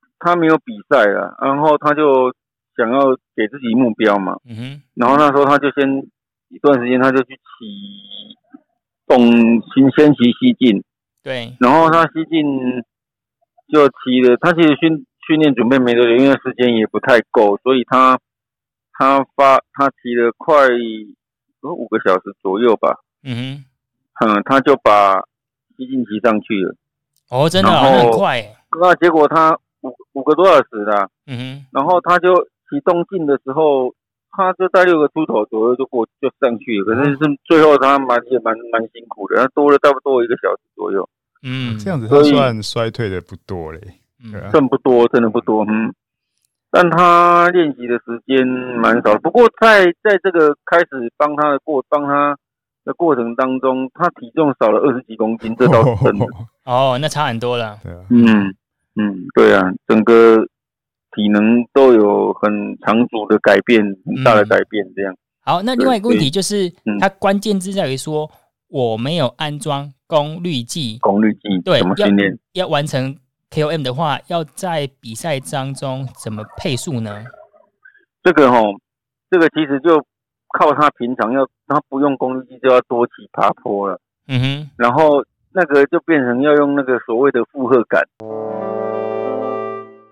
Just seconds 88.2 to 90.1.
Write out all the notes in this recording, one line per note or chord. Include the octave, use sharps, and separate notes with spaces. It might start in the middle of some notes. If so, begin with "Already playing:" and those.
Already playing: A2
D3
G3
G4
G3
G4
G3
C4
G4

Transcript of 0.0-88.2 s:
他没有比赛了，然后他就想要给自己目标嘛。嗯哼。然后那时候他就先一段时间，他就去骑东新先骑西进。对。然后他西进就骑了，他其实训训练准备没多久，因为时间也不太够，所以他。他发他骑了快有五个小时左右吧，嗯哼，嗯，他就把西进骑上去了。哦，真的，然后很快。那结果他五五个多小时啦，嗯哼，然后他就骑东进的时候，他就在六个出头左右就过就上去了。可是是最后他蛮也蛮蛮辛苦的，他多了差不多一个小时左右。嗯，这样子他算衰退的不多嘞，嗯，算不多，真的不多，嗯。但他练习的时间蛮少。不过在在这个开始帮他的过帮他的过程当中，他体重少了二十几公斤，这倒是真的。哦，那差很多了。对啊，嗯嗯，对啊，整个体能都有很长足的改变，很大的改变。这样。好，那另外一个问题就是，它关键字在于说我没有安装功率计。功率计对，怎么训练？要完成。KOM 的话，要在比赛当中怎么配速呢？这个哈，这个其实就靠他平常要，他不用功率计就要多骑爬坡了。嗯哼，然后那个就变成要用那个所谓的负荷感。